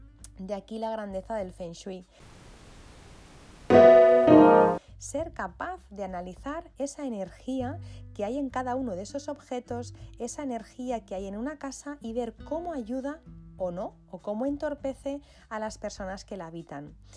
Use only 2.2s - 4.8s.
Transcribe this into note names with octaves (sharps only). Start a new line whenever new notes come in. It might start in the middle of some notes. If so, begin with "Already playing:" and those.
B3 F#4 C5 E5
G#2 F3 A#3 D#4